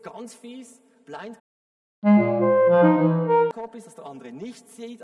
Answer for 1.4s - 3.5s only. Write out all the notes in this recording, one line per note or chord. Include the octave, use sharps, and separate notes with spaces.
G#3
A#2
C5
F3
D#4
E3
A#4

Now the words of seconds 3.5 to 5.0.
Copies, dass der andere nicht sieht,